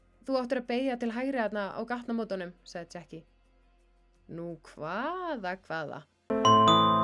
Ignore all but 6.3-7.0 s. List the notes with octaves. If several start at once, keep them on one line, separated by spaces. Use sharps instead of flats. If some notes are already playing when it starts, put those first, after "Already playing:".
Already playing: A3 C4
A2 C6
E3 D#6